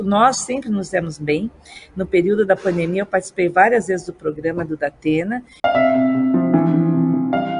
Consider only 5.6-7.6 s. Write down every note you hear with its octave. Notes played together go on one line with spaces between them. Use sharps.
F5
C3 E5
C3
C3
F3
E3
E3
C3
E3
G3 F5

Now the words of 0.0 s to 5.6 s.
Nós sempre nos demos bem. No período da pandemia, eu participei várias vezes do programa do Datena.